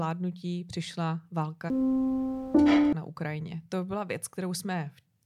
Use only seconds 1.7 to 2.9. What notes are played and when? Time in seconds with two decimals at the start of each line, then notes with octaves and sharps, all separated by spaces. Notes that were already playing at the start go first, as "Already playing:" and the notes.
Already playing: C4
2.54 D4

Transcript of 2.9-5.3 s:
na Ukrajině. To byla věc, kterou jsme v